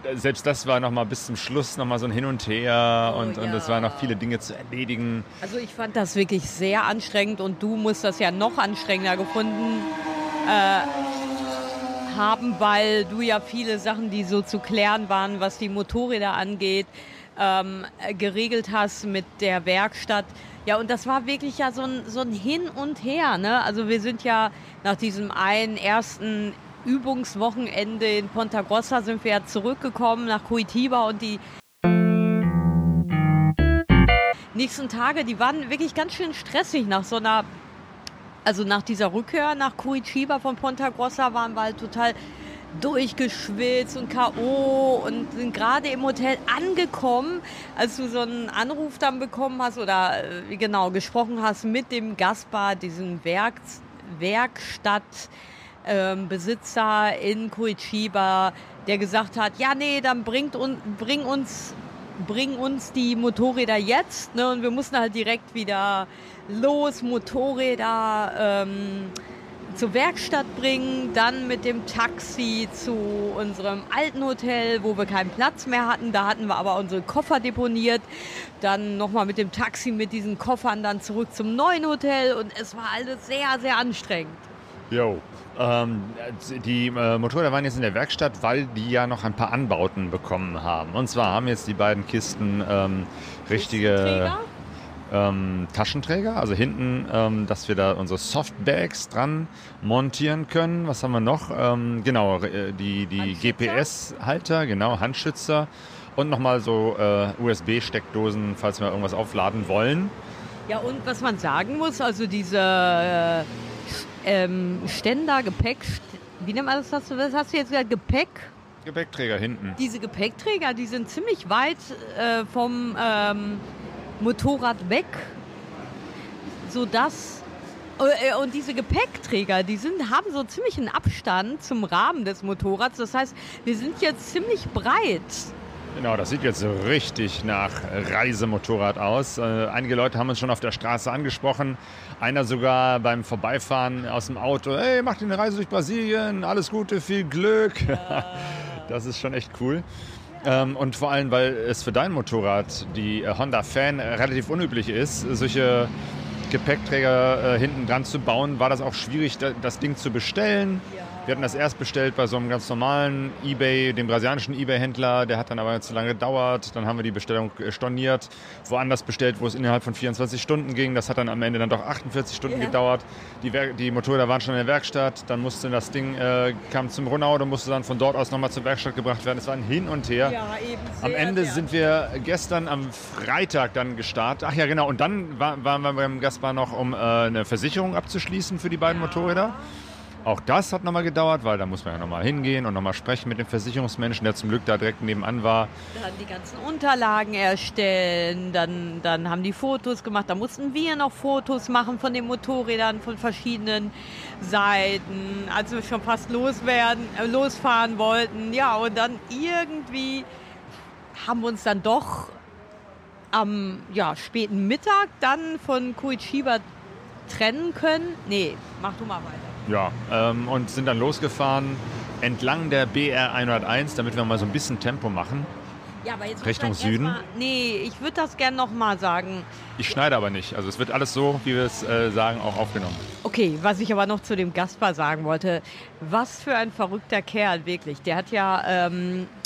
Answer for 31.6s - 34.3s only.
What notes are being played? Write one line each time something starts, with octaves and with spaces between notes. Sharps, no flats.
F3 A3
E2
G2 D#3
D2 E4
A1 F#2 C3 F3
B4 D5 F5